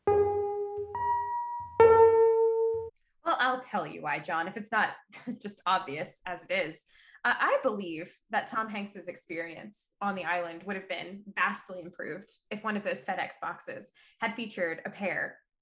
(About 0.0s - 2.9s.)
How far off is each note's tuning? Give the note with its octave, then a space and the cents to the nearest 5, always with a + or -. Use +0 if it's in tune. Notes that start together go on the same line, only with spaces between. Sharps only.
G#4 -30
A#5 +45
A4 +45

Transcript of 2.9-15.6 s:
Well, I'll tell you why, John, if it's not just obvious as it is. Uh, I believe that Tom Hanks's experience on the island would have been vastly improved if one of those FedEx boxes had featured a pair